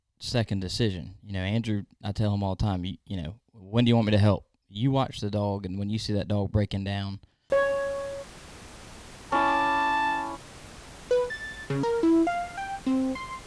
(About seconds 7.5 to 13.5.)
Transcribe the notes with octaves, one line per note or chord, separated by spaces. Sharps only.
C#5
C#4 E4 A5 D6
B4
A6
C#3
A#4
E4
F5
G5
C4
C6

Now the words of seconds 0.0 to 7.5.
second decision. You know, Andrew, I tell him all the time. You, you know, when do you want me to help? You watch the dog, and when you see that dog breaking down,